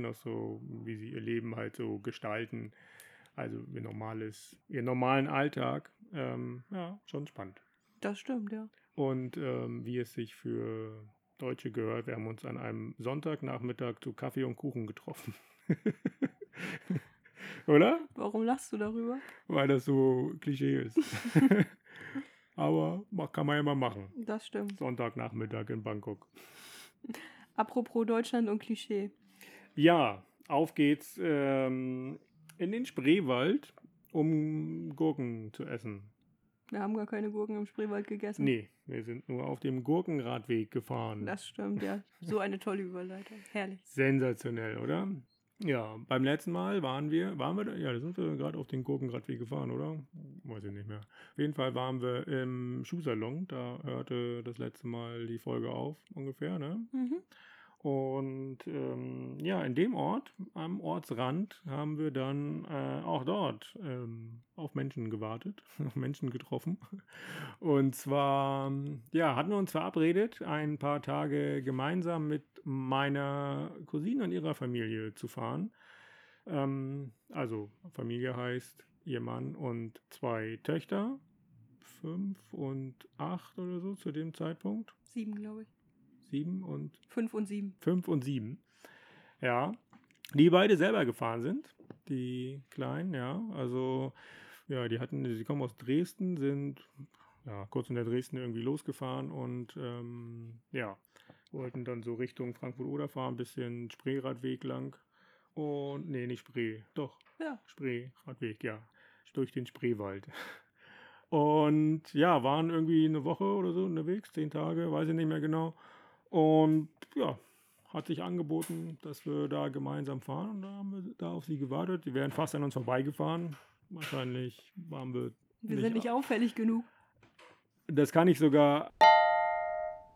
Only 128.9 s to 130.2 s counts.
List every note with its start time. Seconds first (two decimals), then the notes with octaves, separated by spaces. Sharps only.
129.01 D#5 F5 A5